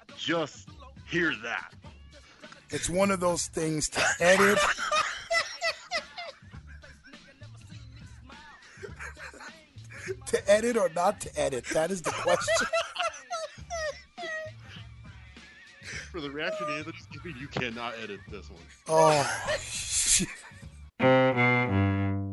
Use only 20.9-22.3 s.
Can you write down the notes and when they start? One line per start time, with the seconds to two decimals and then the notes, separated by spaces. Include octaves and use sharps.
21.00 C3
21.35 B2
21.70 G2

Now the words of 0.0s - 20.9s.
just hear that. It's one of those things to edit. to edit or not to edit? That is the question. For the reaction Anthony's giving, you cannot edit this one. Oh, shit.